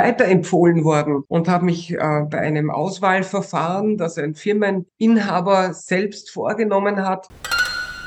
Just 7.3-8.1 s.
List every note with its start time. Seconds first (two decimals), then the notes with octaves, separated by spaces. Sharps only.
7.45 G6
7.51 F6
7.58 F#6
7.65 F6